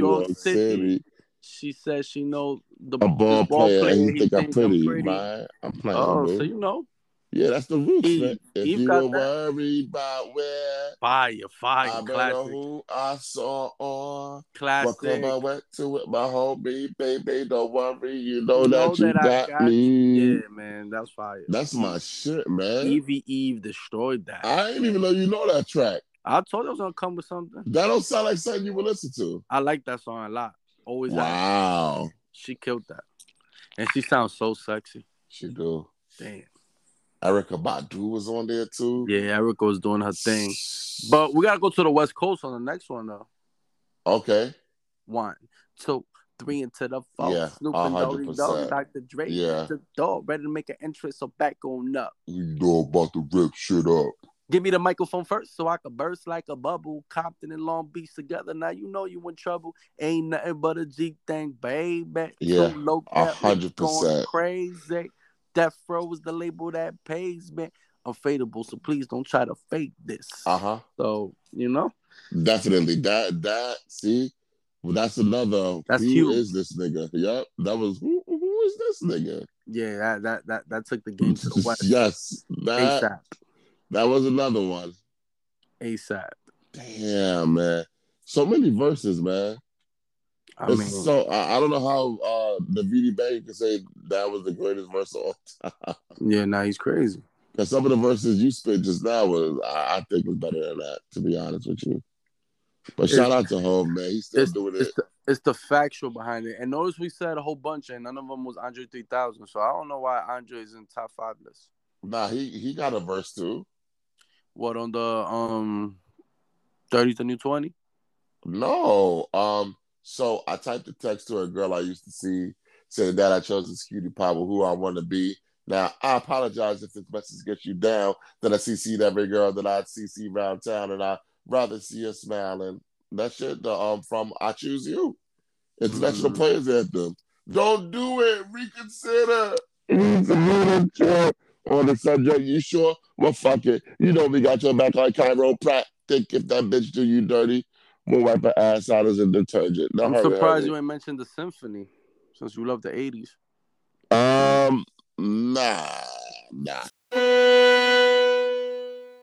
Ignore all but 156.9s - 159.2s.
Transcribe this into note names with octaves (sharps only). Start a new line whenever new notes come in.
B3 B4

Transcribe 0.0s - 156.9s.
York City. She says she know the A ball ball player, and player, he think I'm pretty, right? I'm playing, Oh, so you know, Yeah, that's the roots, Eve- man. If you were that. worried about where fire, fire, I classic, who I saw on classic. what club I went to with my homie, baby. Don't worry, you know You that know you that got, got me. Yeah, man, that's fire. That's my shit, man. Evie Eve destroyed that. I didn't even know you know that track. I told you I was gonna come with something. That don't sound like something you would listen to. I like that song a lot. Always. Wow, She killed that. And she sounds so sexy. she do. Damn. Erykah Badu was on there too. Yeah, Erica was doing her thing. But we gotta go to the West Coast on the next one though. okay, One, two, three into the four. Yeah, Snoop and Doggy Dogg, percent. Dr. Dre Yeah. the door, ready to make an entrance, so back on up. you know about to rip shit up. Give me the microphone first so I could burst like a bubble. Compton and Long Beach together. Now you know you in trouble. Ain't nothing but a G thing, baby. Yeah, a hundred going percent. crazy. Death Row is the label that pays me. Unfadable, so please don't try to fake this. Uh huh. So, you know, Definitely. That that see, well, that's another. That's who huge. is this nigga? Yep. That was who. Who is this nigga? yeah, that that that, that took the game to the West. yes. That ASAP. That was another one. ASAP. Damn man. So many verses, man. I mean, so I, I don't know how uh the VD Bang can say that was the greatest verse of all time. yeah, now he's crazy. Because some of the verses you spit just now was I, I think was better than that, to be honest with you. But It's- shout out to Home, man. He's still It's, doing it. the, it's the factual behind it. And notice we said a whole bunch, and none of them was Andre 3000. So I don't know why Andre is in top five list. Nah, he he got a verse too. What on the um 30 to new 20? No. Um, so I typed a text to a girl I used to see, saying that I chose this cutie pie with who I want to be. Now I apologize if this message gets you down. That I CC'd every girl that I'd CC around town, and I rather see her smiling. That shit, the um from I Choose You, International Mhm. Players Anthem. Don't do it. Reconsider. It's a little trip on the subject. You sure? Well, fuck it. You know we got your back like Cairo Pratt. Think if that bitch do you dirty, we'll wipe her ass out as a detergent. No, I'm hurry, surprised hurry. you ain't mentioned the symphony since you love the 80s. Um, Nah, nah,